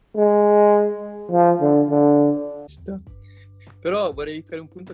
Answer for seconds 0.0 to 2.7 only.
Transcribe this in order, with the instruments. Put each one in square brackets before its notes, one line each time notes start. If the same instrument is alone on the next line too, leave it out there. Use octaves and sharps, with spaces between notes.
[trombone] G#3
F3
D3
D3